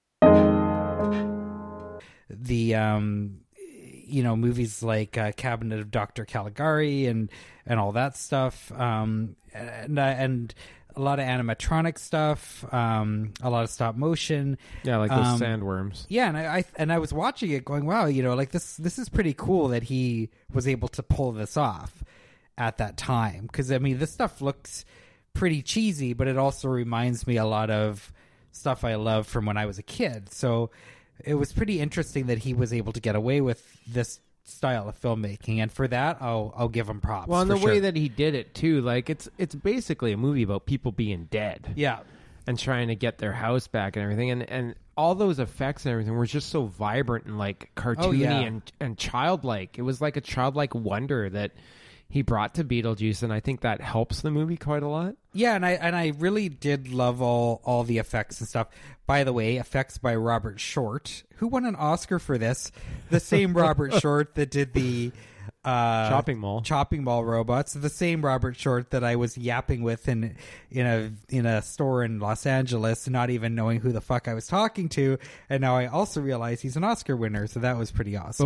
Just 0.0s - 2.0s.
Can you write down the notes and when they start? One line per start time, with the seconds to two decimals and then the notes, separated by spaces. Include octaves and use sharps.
0.22 F2 D#3 G#3 D#5
0.99 G#3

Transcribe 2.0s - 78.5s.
the um, you know movies like uh, Cabinet of Dr. Caligari and and all that stuff um and and a lot of animatronic stuff um a lot of stop motion. Yeah, like those um, sandworms. yeah and I, I and I was watching it going wow you know like this this is pretty cool that he was able to pull this off at that time. Cuz I mean this stuff looks pretty cheesy but it also reminds me a lot of stuff I love from when I was a kid. So it was pretty interesting that he was able to get away with this style of filmmaking and for that I'll I'll give him props Well, and the for way that he did it too, like it's it's basically a movie about people being dead. yeah and trying to get their house back and everything and and all those effects and everything were just so vibrant and like cartoony Oh, yeah. and and childlike it was like a childlike wonder that he brought to Beetlejuice and I think that helps the movie quite a lot Yeah, and I and I really did love all all the effects and stuff. By the way, effects by Robert Short, who won an Oscar for this. The same Robert Short that did the uh, Chopping mall. chopping mall robots. The same Robert Short that I was yapping with in in a in a store in Los Angeles, not even knowing who the fuck I was talking to. And now I also realize he's an Oscar winner, so that was pretty awesome.